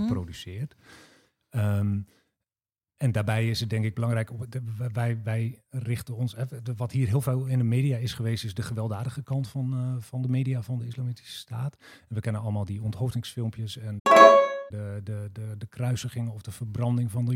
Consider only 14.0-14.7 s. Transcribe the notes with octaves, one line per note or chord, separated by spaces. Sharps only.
C#5
E4
C#5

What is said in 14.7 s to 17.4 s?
de, de, de, de kruisiging of de verbranding van de